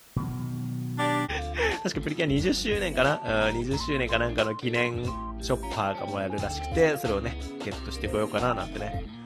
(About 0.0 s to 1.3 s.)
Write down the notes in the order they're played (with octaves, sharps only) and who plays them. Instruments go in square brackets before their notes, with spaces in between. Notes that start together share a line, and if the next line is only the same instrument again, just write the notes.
[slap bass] B2 D#3 F#3
[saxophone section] D4 G4 D5